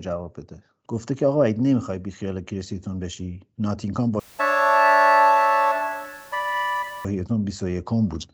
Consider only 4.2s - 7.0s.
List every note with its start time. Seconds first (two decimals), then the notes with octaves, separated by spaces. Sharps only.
4.39 D4 C#5 E5 A5
6.32 D5 B5